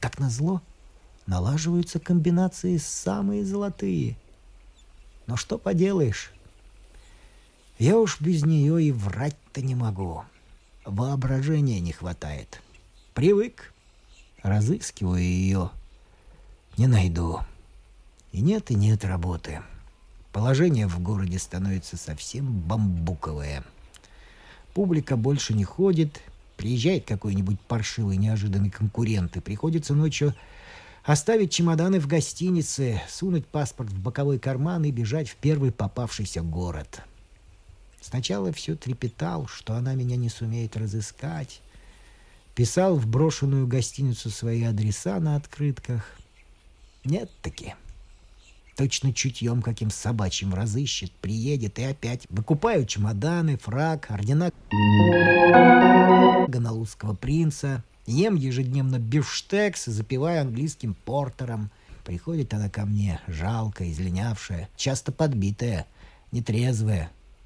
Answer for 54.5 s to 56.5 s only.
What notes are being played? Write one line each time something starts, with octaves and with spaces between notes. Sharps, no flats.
G#2 A#5
F3
G#5
F3
B3 F#5
F#3 A#5
B3 B5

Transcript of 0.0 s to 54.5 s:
как назло, налаживаются комбинации самые золотые. Но что поделаешь? Я уж без нее и врать-то не могу. Воображения не хватает. Привык. Разыскиваю ее. Не найду. И нет, и нет работы. Положение в городе становится совсем бамбуковое. Публика больше не ходит, приезжает какой-нибудь паршивый неожиданный конкурент, и приходится ночью оставить чемоданы в гостинице, сунуть паспорт в боковой карман и бежать в первый попавшийся город. Сначала все трепетал, что она меня не сумеет разыскать. Писал в брошенную гостиницу свои адреса на открытках. Нет-таки. Точно чутьем каким собачьим разыщет, приедет и опять. Выкупаю чемоданы, фраг, ордена